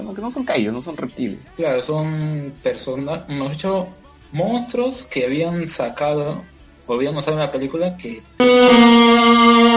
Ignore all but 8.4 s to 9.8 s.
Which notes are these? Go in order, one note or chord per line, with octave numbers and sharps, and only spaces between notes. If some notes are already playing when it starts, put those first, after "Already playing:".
Already playing: B3
A#3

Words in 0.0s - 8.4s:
Bueno, que no son callos, no son reptiles. claro, son personas, hecho monstruos que habían sacado, o habían usado en la película que